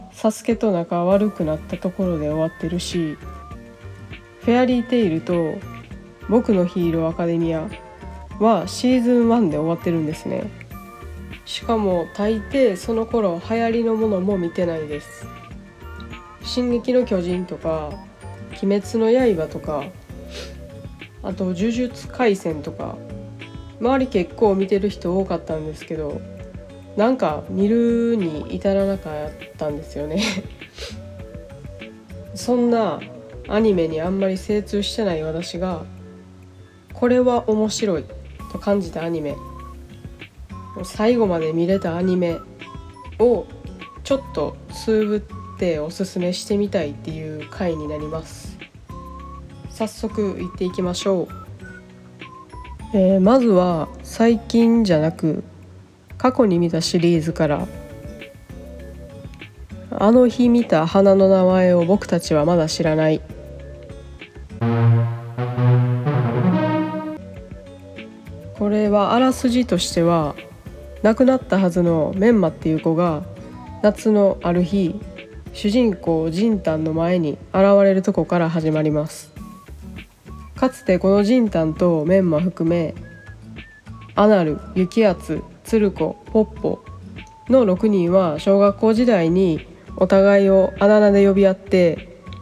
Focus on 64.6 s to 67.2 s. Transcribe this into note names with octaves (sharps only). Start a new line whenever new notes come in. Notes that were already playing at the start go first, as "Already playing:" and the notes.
A#2
B2
B2
D3
B2
A#2
B2
F#3
D#4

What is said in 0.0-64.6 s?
サスケと仲悪くなったところで終わってるしフェアリーテイルと僕のヒーローアカデミア はシーズン1で終わってるんですね。しかも大抵その頃流行りのものも見てないです「進撃の巨人」とか「鬼滅の刃」とかあと「呪術廻戦」とか周り結構見てる人多かったんですけどなんか見るに至らなかったんですよね。そんなアニメにあんまり精通してない私がこれは面白いと感じたアニメ。最後まで見れたアニメをちょっとつぶっておすすめしてみたいっていう回になります。早速行っていきましょう、えー、まずは最近じゃなく過去に見たシリーズからあの日見た花の名前を僕たちはまだ知らない。